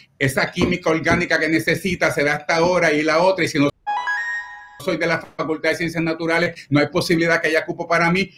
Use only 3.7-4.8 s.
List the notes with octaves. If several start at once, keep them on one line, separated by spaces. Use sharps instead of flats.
G#5
B5
G#6
A#6